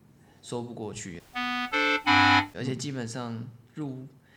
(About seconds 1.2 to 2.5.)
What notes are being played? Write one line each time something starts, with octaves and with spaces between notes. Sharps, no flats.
B3
D4 A4 C5
G2 C4 D4 F#5 G#5 B5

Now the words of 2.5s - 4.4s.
而且基本上入